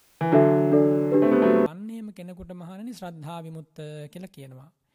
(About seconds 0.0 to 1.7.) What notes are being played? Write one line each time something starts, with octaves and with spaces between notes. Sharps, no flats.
E3
D3 F#3 D4 A4 E5
D4 A4 D5
D4 G4 B4
A3 C4
G3 B3
F#3 A3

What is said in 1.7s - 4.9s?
අන්නේම කෙනෙකුට මහණනි ශ්‍රද්ධා විමුක්ත කියලා කියනවා.